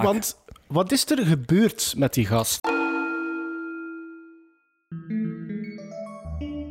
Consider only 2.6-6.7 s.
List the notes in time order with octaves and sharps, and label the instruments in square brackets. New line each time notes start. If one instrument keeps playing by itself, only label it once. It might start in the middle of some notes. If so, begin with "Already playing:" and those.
[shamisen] C#4 A#4 A5 [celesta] E4 F6 D#7
[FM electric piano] E3
A3
E3
G#3
C#7
D5
E5
C#6
D#2
D4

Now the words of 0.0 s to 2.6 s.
Want wat is er gebeurd met die gast?